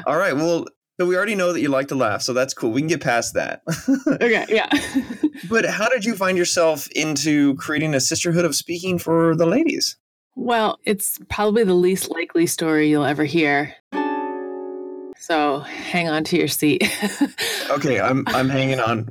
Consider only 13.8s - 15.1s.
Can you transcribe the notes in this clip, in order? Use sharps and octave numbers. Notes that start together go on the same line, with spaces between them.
C#4 D4 F#4 G#4 A5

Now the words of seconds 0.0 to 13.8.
All right. Well, but we already know that you like to laugh, so that's cool. We can get past that. okay, yeah. but how did you find yourself into creating a sisterhood of speaking for the ladies? Well, it's probably the least likely story you'll ever hear.